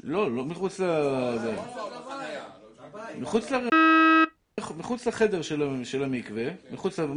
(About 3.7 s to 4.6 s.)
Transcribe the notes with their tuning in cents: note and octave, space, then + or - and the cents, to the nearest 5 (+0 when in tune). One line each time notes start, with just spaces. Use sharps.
E4 -45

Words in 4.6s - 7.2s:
מחוץ לחדר של, ה- של המקווה, מחוץ